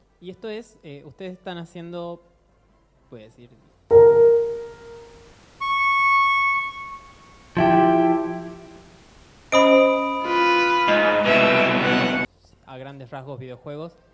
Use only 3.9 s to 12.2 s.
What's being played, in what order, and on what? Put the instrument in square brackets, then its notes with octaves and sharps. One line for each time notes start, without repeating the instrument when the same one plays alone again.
[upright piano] A#4
[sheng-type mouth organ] C#6
[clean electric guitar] F3 E4 G4
[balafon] C#4 C5 D#5 [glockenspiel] B5 D#6 D7
[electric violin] F4 B4
[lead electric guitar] G#2 [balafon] D#5
[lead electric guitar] C2 B2 [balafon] B4 [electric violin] E5
[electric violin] F#5